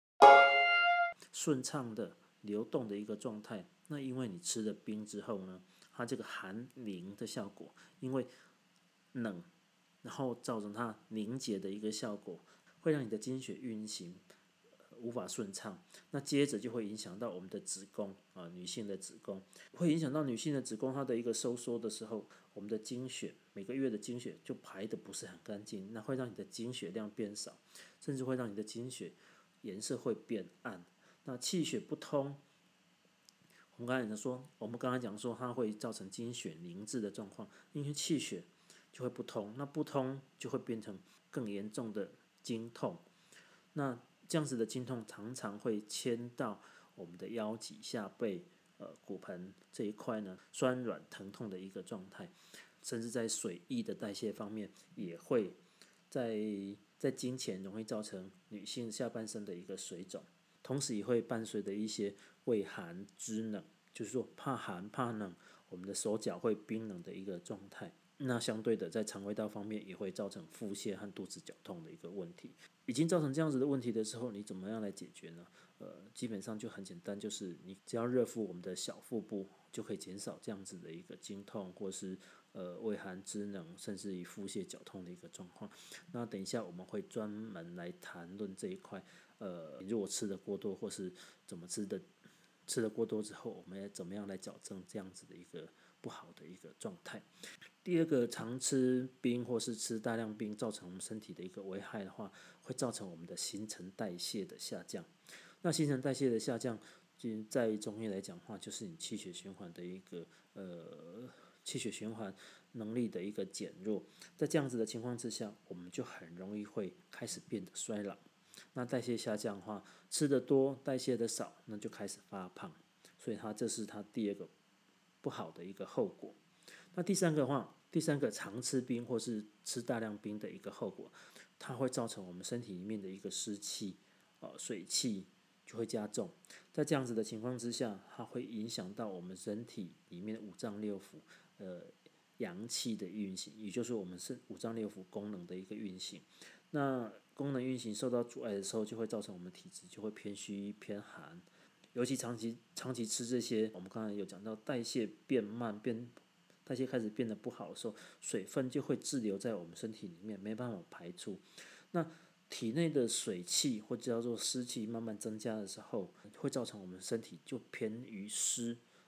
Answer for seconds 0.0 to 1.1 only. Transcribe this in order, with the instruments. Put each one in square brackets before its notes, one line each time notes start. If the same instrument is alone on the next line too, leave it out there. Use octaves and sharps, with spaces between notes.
[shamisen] G#4 C#5 [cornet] F5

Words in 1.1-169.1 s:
顺畅的流动的一个状态，那因为你吃了冰之后呢，它这个寒凝的效果，因为冷，然后造成它凝结的一个效果，会让你的经血运行。无法顺畅，那接着就会影响到我们的子宫啊，女性的子宫会影响到女性的子宫，它的一个收缩的时候，我们的经血每个月的经血就排的不是很干净，那会让你的经血量变少，甚至会让你的经血颜色会变暗。那气血不通，我们刚才讲说，我们刚才讲说它会造成经血凝滞的状况，因为气血就会不通，那不通就会变成更严重的经痛，那。这样子的经痛常常会牵到我们的腰脊、下背、呃骨盆这一块呢，酸软疼痛的一个状态，甚至在水液的代谢方面，也会在在经前容易造成女性下半身的一个水肿，同时也会伴随着一些畏寒肢冷，就是说怕寒怕冷，我们的手脚会冰冷的一个状态。那相对的，在肠胃道方面也会造成腹泻和肚子绞痛的一个问题。已经造成这样子的问题的时候，你怎么样来解决呢？呃，基本上就很简单，就是你只要热敷我们的小腹部，就可以减少这样子的一个经痛，或是呃胃寒肢冷，甚至于腹泻绞痛的一个状况。那等一下我们会专门来谈论这一块。呃，如果吃的过多，或是怎么吃的，吃的过多之后，我们要怎么样来矫正这样子的一个。不好的一个状态。第二个，常吃冰或是吃大量冰，造成我们身体的一个危害的话，会造成我们的新陈代谢的下降。那新陈代谢的下降，就在中医来讲的话，就是你气血循环的一个呃气血循环能力的一个减弱。在这样子的情况之下，我们就很容易会开始变得衰老。那代谢下降的话，吃的多，代谢的少，那就开始发胖。所以它这是它第二个不好的一个后果。那第三个话，第三个常吃冰或是吃大量冰的一个后果，它会造成我们身体里面的一个湿气，呃，水气就会加重。在这样子的情况之下，它会影响到我们身体里面的五脏六腑，呃，阳气的运行，也就是我们是五脏六腑功能的一个运行。那功能运行受到阻碍的时候，就会造成我们体质就会偏虚偏寒。尤其长期长期吃这些，我们刚才有讲到代谢变慢，变代谢开始变得不好的时候，水分就会滞留在我们身体里面，没办法排出。那体内的水气或者叫做湿气慢慢增加的时候，会造成我们身体就偏于湿，